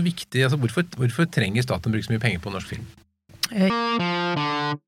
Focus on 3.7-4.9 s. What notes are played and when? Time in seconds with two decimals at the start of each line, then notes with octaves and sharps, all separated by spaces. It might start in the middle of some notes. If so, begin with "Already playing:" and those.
Already playing: A#3
4.00 F3
4.37 D3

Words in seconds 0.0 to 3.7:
viktig altså hvorfor, hvorfor trenger staten å bruke så mye penger på norsk film? Eh,